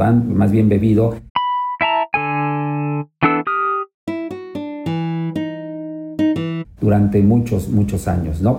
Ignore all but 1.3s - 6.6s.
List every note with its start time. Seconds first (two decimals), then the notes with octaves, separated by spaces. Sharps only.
1.36 B5
1.81 E4 E5 A5 A#5
2.14 D3 A4 G#5
3.23 E3 B3 D4 A4 E6
3.47 G4 D#6 F6
4.08 E4
4.31 F#4
4.55 D4
4.86 E3
5.36 D#4
6.19 D#4
6.36 E3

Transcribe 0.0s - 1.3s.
dan, más bien bebido